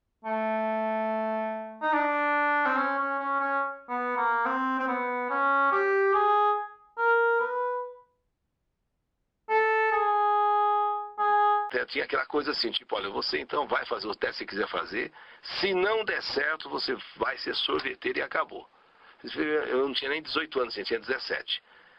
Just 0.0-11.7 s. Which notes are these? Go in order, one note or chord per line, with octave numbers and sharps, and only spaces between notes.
A3
D#4
D4
C4
C#4
C#4
C#4
C#4
B3
A#3
C4
C4
B3
C#4
G4
G#4
A#4
B4
A4
G#4
G#4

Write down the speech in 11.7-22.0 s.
tinha aquela coisa assim, tipo, olha, você então vai fazer o teste que quiser fazer, se não der certo, você vai ser sorveteiro e acabou. Eu não tinha nem 18 anos, eu tinha 17.